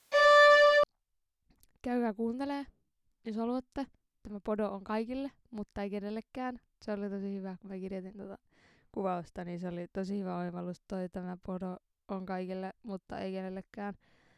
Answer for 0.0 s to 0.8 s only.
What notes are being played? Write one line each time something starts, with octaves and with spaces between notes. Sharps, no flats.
D5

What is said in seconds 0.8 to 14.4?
käykää kuuntelee, jos haluatte. Tämä podo on kaikille, mutta ei kenellekään. Se oli tosi hyvä, kun mä kirjoitin tota kuvausta, niin se oli tosi hyvä oivallus toi tämä podo on kaikille, mutta ei kenellekään.